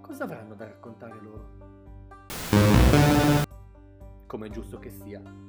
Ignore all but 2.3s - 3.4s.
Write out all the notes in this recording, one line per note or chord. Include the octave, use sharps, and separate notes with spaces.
G#2
B1
D3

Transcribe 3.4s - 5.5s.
Come è giusto che sia,